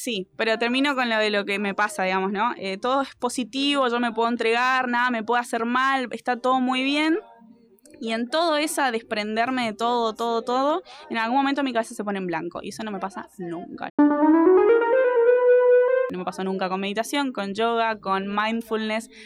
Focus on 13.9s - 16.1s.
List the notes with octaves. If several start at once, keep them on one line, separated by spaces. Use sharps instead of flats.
D4
D4
D#4
E4
F#4
G#4
A#4
A#4
C5
B4
A#4
B4
C5